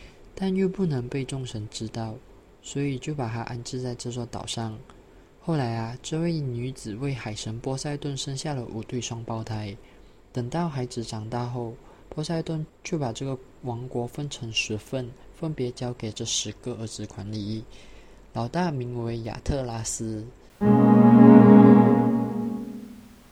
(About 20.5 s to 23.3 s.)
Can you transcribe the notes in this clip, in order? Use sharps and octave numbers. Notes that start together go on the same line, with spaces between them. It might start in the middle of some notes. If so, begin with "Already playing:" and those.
B2 G#3 A#3 C#4